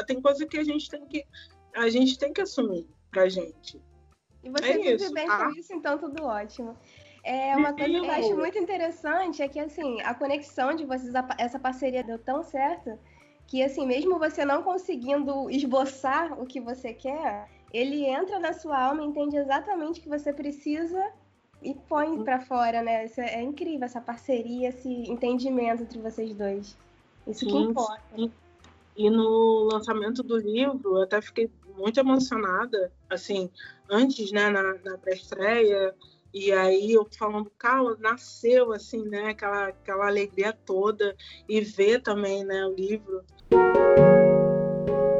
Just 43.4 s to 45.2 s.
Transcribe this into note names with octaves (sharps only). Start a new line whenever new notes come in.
F#4 A#4
G#4 C#5
D#3 F#3 A#3 G#4 C#5
G#4 C#5